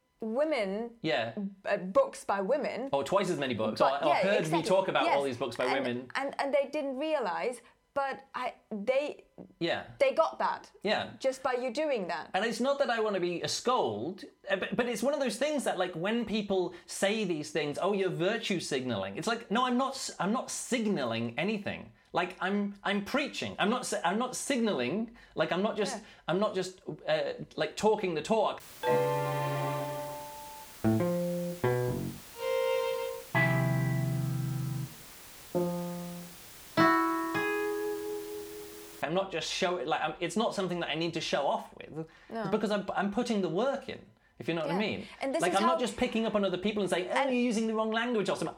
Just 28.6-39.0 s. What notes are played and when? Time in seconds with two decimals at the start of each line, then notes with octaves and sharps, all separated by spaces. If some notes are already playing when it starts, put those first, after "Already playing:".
28.83 C#3 D4 F4 G4 B4 D#5 A5
30.84 A2
31.00 F3
31.64 B2
31.88 F#1
32.36 A#4 C5
33.35 D#2 C3 F3 E4 E5 G#5
35.55 F3
36.77 E4 F#4
37.34 G#4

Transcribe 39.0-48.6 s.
I'm not just showing. Like, I'm, it's not something that I need to show off with. No. Because I'm. I'm putting the work in. If you know what I mean. And this like, is I'm not just picking up on other people and saying, oh, And- you're using the wrong language or something.